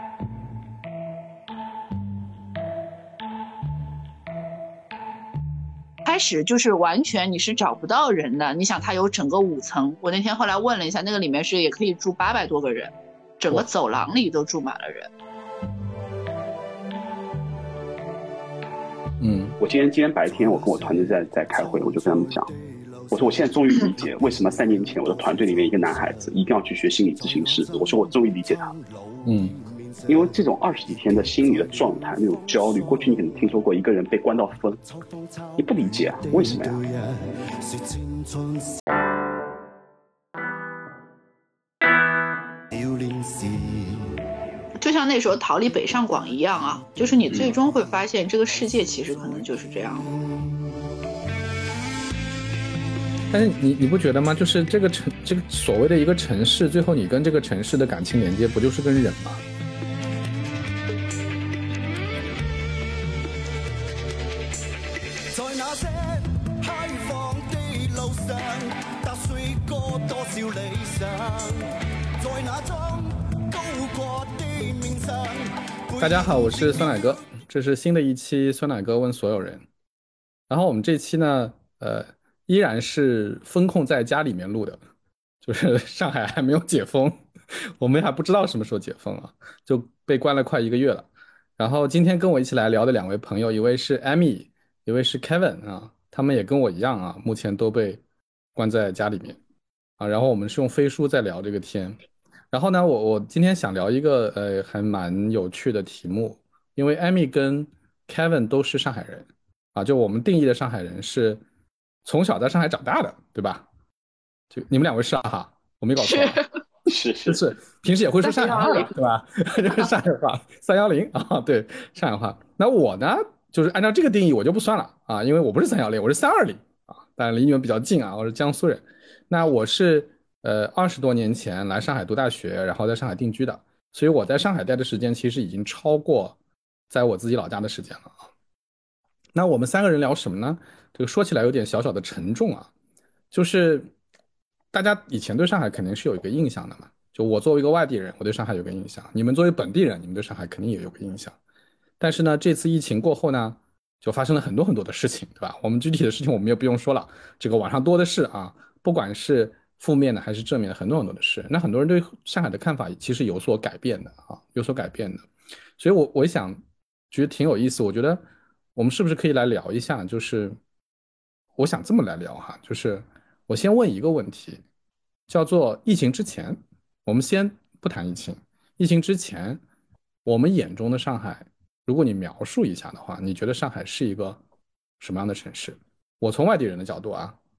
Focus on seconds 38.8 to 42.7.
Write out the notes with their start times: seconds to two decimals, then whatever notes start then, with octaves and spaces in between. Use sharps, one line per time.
38.87 D2 D3 G3
40.34 E3 G3 B3
41.82 E3 B3 E4